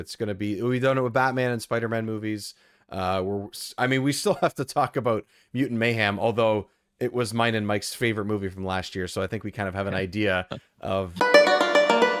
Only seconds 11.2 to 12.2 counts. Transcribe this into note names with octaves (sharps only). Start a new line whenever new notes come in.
B4
D5
F#4
F4
D5
A#3
B4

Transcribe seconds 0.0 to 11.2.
It's gonna be we've done it with Batman and Spider Man movies. Uh, we're I mean we still have to talk about Mutant Mayhem, although it was mine and Mike's favorite movie from last year. So I think we kind of have an idea of.